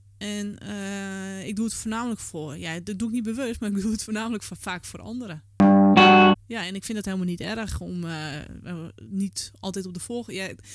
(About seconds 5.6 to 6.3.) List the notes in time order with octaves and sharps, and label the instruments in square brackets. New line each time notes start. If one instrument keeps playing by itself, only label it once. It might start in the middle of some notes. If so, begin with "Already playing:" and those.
Already playing: [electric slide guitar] G2
G2 F#4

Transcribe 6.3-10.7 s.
Ja, en ik vind het helemaal niet erg om uh, niet altijd op de voorgrond.